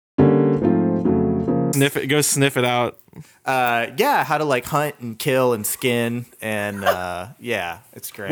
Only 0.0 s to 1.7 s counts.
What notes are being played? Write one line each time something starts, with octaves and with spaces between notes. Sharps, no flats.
D3 G3 A#3 C#4
G#2 F3 A3 C4 F4
F2 C#3 F#3 A3
C#3 F3 A#3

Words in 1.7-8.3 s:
sniff it. Go sniff it out. Uh, yeah, how to like hunt and kill and skin and uh, yeah, it's great.